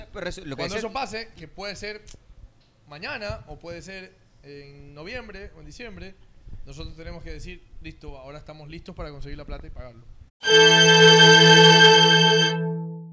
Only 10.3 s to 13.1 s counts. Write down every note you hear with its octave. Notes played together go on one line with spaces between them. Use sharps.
E3 A4 G6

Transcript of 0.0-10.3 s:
pero eso- lo que Cuando eso pase, que puede ser mañana o puede ser en noviembre o en diciembre, nosotros tenemos que decir, listo, ahora estamos listos para conseguir la plata y pagarlo.